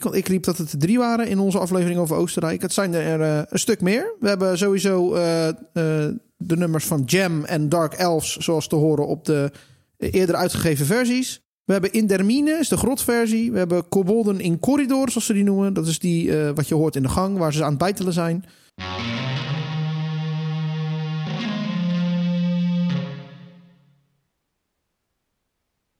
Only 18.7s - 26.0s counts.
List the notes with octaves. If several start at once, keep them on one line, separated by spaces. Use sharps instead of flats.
F#2
A#2
C3
D#3
C#3
D#3
F#3
A#3
G#3
F3
C#3